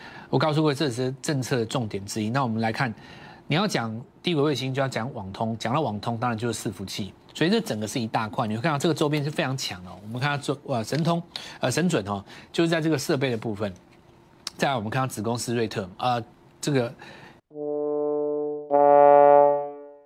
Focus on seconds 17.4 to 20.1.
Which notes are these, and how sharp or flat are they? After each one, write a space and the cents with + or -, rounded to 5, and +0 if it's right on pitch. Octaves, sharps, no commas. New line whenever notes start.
D3 +15
D3 -35